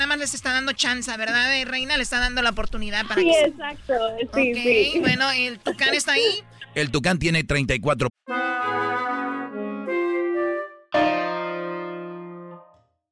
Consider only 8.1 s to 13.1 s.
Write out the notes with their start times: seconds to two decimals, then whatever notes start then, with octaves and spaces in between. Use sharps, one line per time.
8.28 B3 C4 E4 C5
8.61 A2 G#4
9.06 F#1 C#4
9.51 G#3 C4 C#4
9.86 F4 G4 C5
10.34 D5
10.94 F3 D#4 D5 F5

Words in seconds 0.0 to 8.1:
nada más les está dando chance, ¿verdad? Eh, reina le está dando la oportunidad para sí, que... exacto. Sí, sí. bueno, el tucán está ahí. El Tucán tiene 34